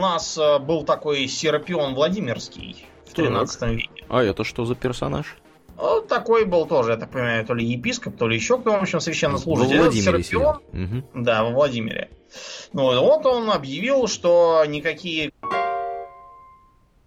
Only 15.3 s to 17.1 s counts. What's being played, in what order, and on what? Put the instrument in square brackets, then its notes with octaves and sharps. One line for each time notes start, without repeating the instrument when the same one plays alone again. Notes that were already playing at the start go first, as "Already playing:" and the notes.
[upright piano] C#6
[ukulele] G4 A#4 C#5 F5 [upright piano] C6